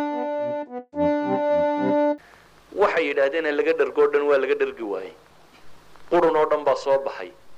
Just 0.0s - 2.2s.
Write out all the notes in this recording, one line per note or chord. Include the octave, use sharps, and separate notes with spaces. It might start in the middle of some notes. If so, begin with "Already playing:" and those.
Already playing: D4
B3
B2
B3
F2 D4
C3 G3 C4
F2
C3 G3 C4